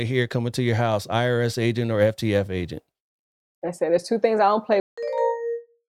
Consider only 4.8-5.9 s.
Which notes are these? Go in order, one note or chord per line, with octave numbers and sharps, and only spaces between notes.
A#4
D5
C5
A#5
A#4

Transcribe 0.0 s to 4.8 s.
to hear coming to your house IRS agent or ATF agent. I said there's two things I don't play